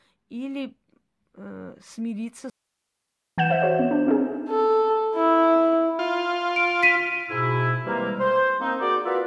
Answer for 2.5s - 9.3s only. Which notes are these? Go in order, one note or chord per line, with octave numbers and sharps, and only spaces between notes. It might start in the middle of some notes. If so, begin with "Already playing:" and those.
E3 F#5 G6 E7
C5 E5
F#4 C5 C#5
B3
D4
C4 D#4 G4 G#4
A4
E4
F4
D7
B6 D#7
G#2 B2 E4
C3 E3 G3 G#3 A#3
C5
A#3 C4 D#4
A#3 F#4 G#4 D5
F4 F#4 A#4 B4 D5 E5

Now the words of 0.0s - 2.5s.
или э, смириться